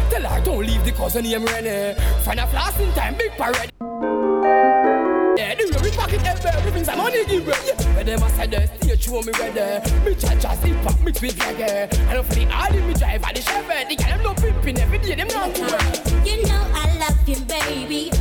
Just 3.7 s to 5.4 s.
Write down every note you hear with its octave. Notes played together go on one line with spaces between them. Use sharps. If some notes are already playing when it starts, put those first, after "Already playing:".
A#3
D#4 G#4 C5
G4
C5 D#5 G5
C4
E4 A4 C#5
F#4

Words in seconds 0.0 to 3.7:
Tell her don't leave the cousin name ready. Uh. Find a flash in time, big parade.